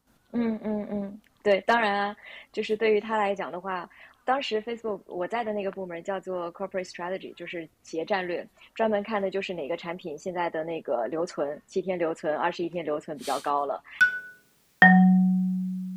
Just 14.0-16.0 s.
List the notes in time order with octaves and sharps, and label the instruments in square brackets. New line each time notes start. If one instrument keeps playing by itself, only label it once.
[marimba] F#6
F#3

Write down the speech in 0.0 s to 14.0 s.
嗯嗯嗯，对，当然啊，就是对于他来讲的话。当时 Facebook 我在的那个部门叫做 Corporate Strategy，就是企业战略，专门看的就是哪个产品现在的那个留存七天留存、二十一天留存比较高了，